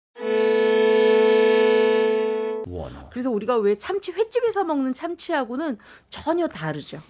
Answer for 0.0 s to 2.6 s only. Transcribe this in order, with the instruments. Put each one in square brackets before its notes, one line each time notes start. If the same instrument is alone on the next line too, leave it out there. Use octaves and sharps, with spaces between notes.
[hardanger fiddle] A3 B3